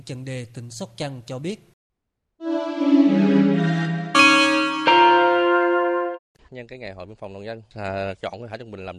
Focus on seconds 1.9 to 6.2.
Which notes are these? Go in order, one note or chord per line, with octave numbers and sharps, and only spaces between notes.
D4 E4
C#4 D4 E4
E3 G3 C#4 G#4
E3 F5 G6 A#6
C#4 D#4 D6 D#7
F4 C5 A#5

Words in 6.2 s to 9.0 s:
Nhân cái ngày hội biên phòng toàn dân à, chọn cái xã Trung Bình làm